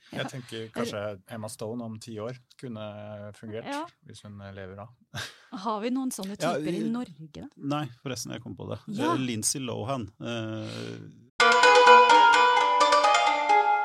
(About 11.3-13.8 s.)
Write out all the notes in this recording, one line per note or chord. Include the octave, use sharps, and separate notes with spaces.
A#3 B4
B4
D4 B4
G#4
B4
A#3 B4
D4 G#4 A#4
A#3 B4
G#4
D4
D4 D5
D5
G#4 D#5
F5
D4
G#4